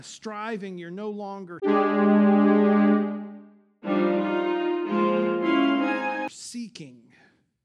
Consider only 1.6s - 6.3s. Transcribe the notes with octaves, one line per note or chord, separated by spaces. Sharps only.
G#3 D4 G4
F3 G3 D4 D#4 F4
D#4 F4
F3 G#3 A#3 F4 C5
G#3 C#4 E4 F5 C6
C4 D#4 G#5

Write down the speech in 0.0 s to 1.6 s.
striving. You're no longer